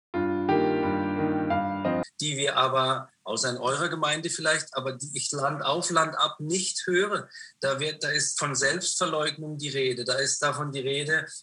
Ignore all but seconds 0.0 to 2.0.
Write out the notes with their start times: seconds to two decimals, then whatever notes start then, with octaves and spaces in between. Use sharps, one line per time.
0.14 G2 F4
0.48 D#3 A#3 G4
0.83 G2
1.16 D#3 A#3
1.50 G2 F5
1.85 F3 C4 D#5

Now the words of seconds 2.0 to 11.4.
die wir aber, außer in eurer Gemeinde vielleicht, aber die ich Land auf, Land ab nicht höre. Da, wird, da ist von Selbstverleugnung die Rede, da ist davon die Rede,